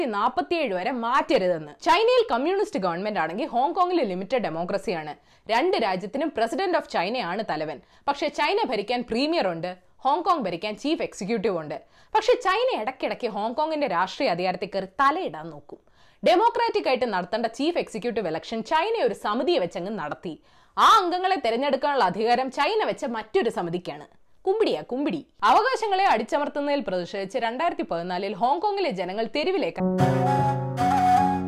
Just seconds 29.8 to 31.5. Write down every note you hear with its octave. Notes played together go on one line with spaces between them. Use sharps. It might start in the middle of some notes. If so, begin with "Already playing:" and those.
Already playing: F#3
C3 F#5
G#5
C3
F#2 F#5
G#5
F#5
F#2 G#5